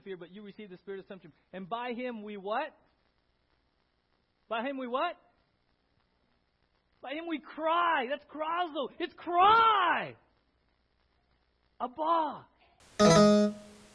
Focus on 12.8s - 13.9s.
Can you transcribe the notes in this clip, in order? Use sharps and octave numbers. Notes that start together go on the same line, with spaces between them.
G#3
E3
E4
G#3